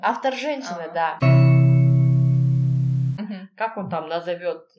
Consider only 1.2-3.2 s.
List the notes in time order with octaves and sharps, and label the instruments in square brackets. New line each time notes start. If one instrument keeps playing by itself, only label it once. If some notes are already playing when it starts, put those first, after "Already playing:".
[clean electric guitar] C3 E3 C#5 E5